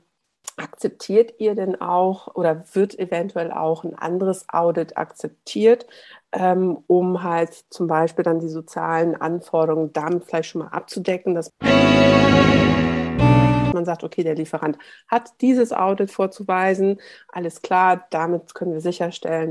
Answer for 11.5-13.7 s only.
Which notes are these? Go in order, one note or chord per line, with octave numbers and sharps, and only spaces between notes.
G#1 B3 C#4 E4 F#4 C#5
E2
B1 C#3 D4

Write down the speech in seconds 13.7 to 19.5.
man sagt, okay, der Lieferant hat dieses Audit vorzuweisen, alles klar, damit können wir sicherstellen,